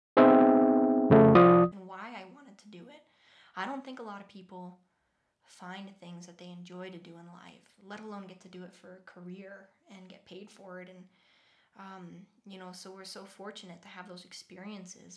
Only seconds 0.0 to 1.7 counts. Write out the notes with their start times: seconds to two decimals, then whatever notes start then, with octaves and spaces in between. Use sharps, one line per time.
0.17 B3 C4 D#4 G#4 E5 G5
1.10 F2 C#3 A3
1.35 C2 F3 F4 D5 D#6